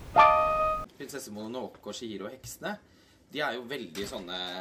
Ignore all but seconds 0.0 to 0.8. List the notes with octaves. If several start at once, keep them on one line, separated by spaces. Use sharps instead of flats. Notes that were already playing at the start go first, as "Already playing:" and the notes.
D#5 F5 A5 D6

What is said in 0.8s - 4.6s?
'Prinsesse Mononoke' og 'Shihiro og heksene'. De er jo veldig sånne